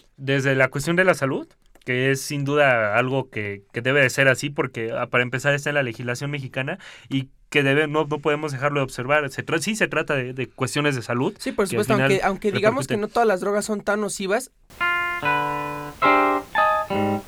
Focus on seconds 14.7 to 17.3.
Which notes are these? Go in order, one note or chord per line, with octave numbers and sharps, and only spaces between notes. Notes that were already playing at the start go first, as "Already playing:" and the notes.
F4
D3 B4
D4 G4 G#4 A#4 C5 E5
D#5 G#5 A5
G#2 C3 G3